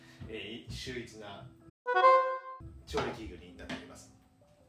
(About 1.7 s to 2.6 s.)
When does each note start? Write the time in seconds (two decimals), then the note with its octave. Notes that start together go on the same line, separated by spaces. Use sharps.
1.88 B4
1.95 F#4
2.02 C5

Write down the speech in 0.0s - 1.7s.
えー秀逸な